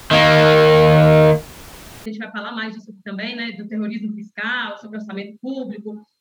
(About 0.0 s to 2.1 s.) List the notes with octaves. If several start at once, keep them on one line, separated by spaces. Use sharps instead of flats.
D#3 A#3